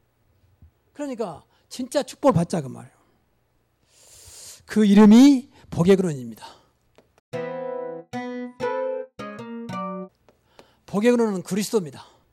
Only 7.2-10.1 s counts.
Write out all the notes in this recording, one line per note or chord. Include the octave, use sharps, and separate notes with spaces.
E3 B3 C4
B3
C4 A4 B4
G#3 C#4 D#5
A#3
F#3 D5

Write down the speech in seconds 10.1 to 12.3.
복의 근원은 그리스도입니다.